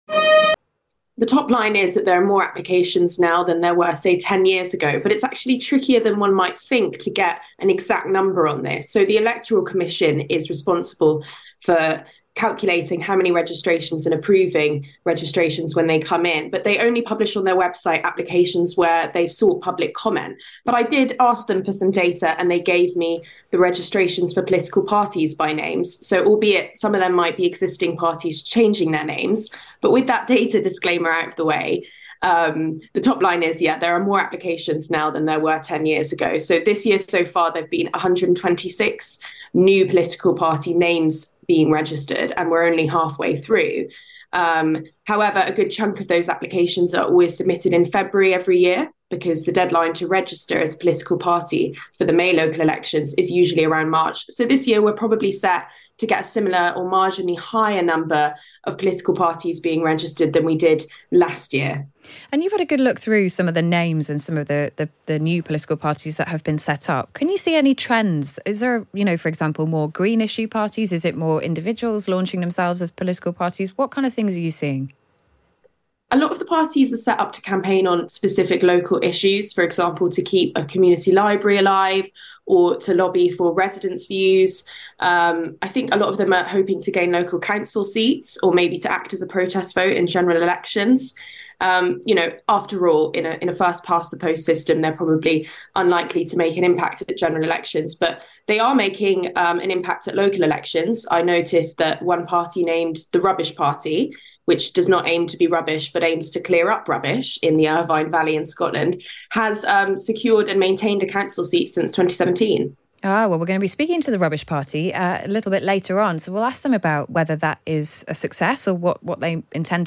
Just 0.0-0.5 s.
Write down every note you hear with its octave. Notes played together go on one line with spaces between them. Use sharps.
D#5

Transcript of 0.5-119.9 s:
the top line is that there are more applications now than there were, say, 10 years ago, but it's actually trickier than one might think to get an exact number on this. So the Electoral Commission is responsible for calculating how many registrations and approving registrations when they come in, but they only publish on their website applications where they've sought public comment. But I did ask them for some data and they gave me the registrations for political parties by names. So, albeit some of them might be existing parties changing their names, but with that data disclaimer out of the way, um, the top line is yeah, there are more applications now than there were 10 years ago. So this year so far, there have been 126 new political party names being registered, and we're only halfway through. Um, however, a good chunk of those applications are always submitted in February every year because the deadline to register as a political party for the May local elections is usually around March. So this year we're probably set to get a similar or marginally higher number of political parties being registered than we did last year. And you've had a good look through some of the names and some of the, the, the, new political parties that have been set up. Can you see any trends? Is there, you know, for example, more green issue parties? Is it more individuals launching themselves as political parties? What kind of things are you seeing? A lot of the parties are set up to campaign on specific local issues, for example, to keep a community library alive or to lobby for residents' views. Um, I think a lot of them are hoping to gain local council seats or maybe to act as a protest vote in general elections. Um, you know, after all, in a in a first past the post system, they're probably unlikely to make an impact at general elections, but they are making um, an impact at local elections. I noticed that one party named the Rubbish Party which does not aim to be rubbish but aims to clear up rubbish in the Irvine Valley in Scotland, has um, secured and maintained a council seat since 2017. Ah, well, we're going to be speaking to the Rubbish Party uh, a little bit later on. So we'll ask them about whether that is a success or what, what they intend